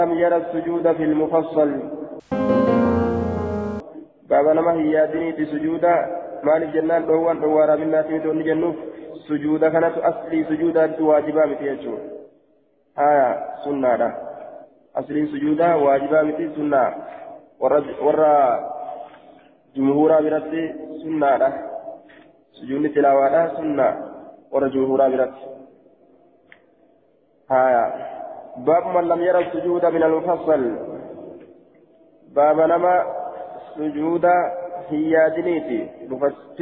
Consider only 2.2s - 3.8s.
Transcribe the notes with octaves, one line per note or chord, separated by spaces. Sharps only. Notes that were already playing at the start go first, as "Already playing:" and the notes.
G#3 C4
A#2 C4
A#2 A#3
F2
F2
G#3
G#3
A#2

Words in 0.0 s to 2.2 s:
لم يرى السجود في المفصل